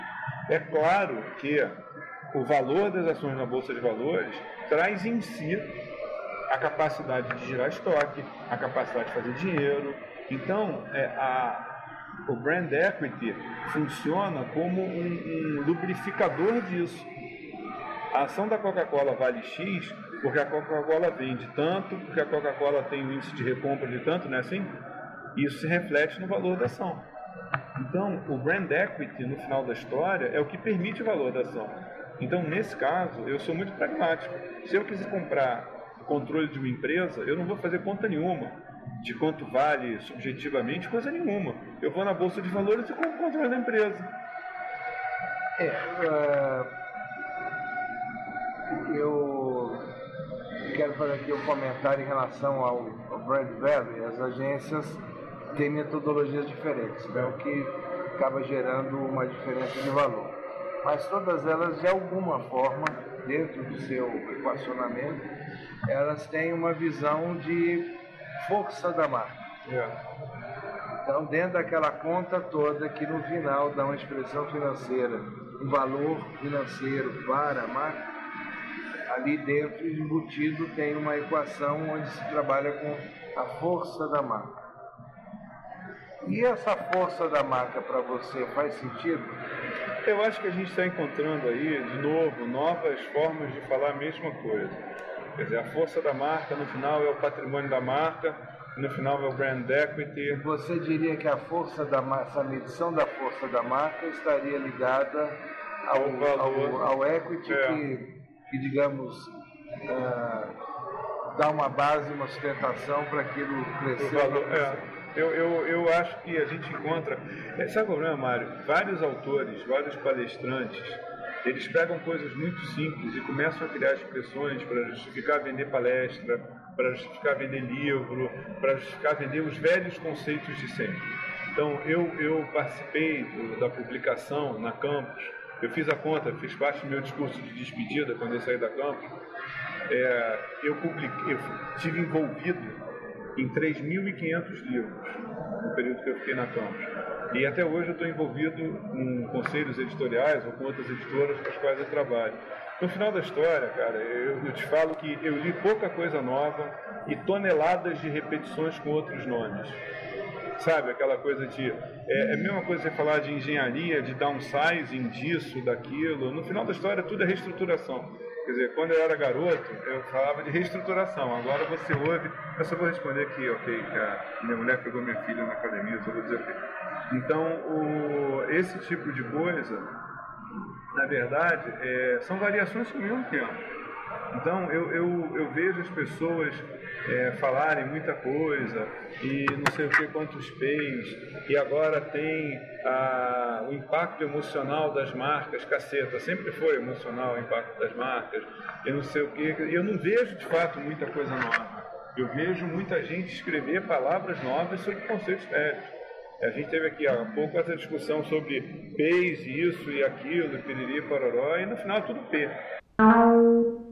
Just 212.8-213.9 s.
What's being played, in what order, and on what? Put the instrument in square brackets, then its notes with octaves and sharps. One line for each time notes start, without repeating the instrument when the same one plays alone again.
[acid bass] A3
A#3